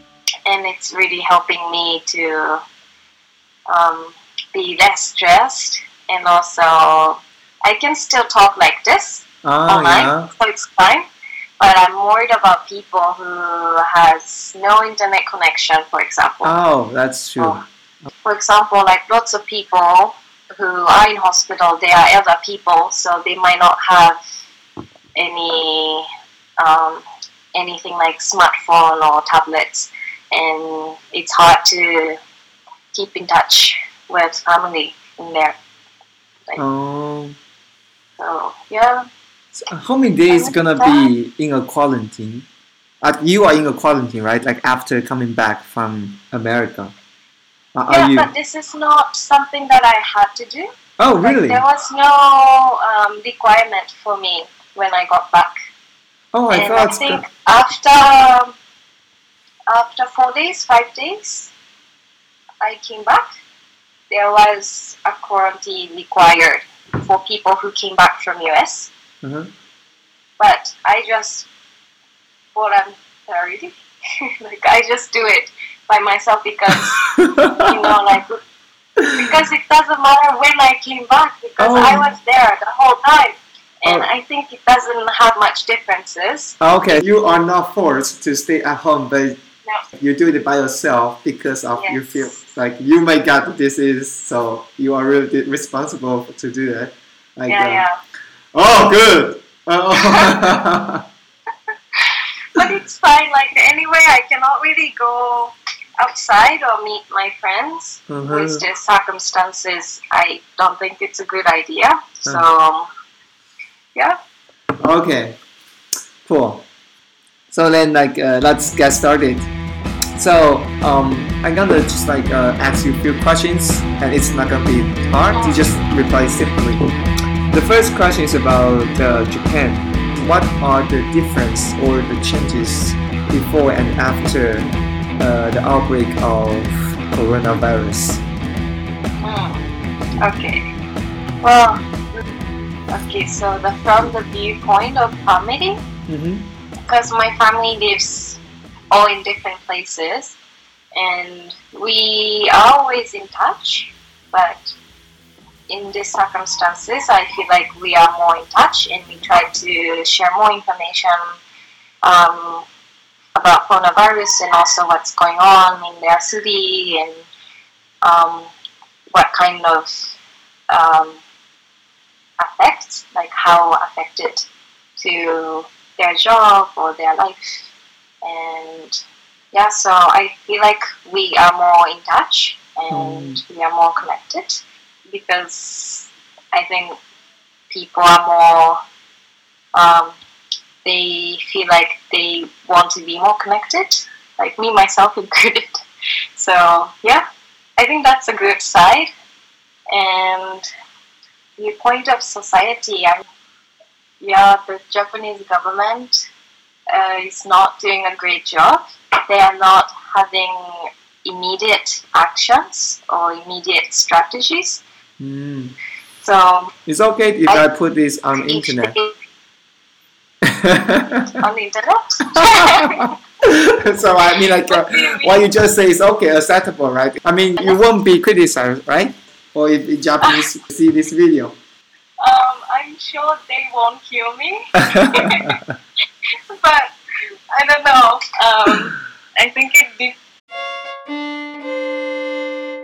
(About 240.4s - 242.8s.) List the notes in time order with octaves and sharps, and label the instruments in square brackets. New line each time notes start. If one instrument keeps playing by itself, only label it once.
[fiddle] C#5 F5
D4
D4 C5